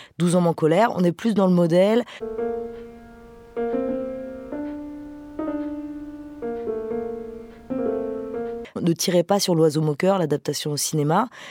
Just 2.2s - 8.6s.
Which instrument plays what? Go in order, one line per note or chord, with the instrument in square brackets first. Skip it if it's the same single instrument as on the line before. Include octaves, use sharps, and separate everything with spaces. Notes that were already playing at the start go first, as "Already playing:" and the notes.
Already playing: [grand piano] A3 A#3
A#3
A#3
C4
C4
D4
D#4
D4
A#3
A3
A#3
C4
A#3
A3
A#3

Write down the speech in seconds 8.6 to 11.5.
Ne tirez pas sur l'oiseau moqueur, l'adaptation au cinéma.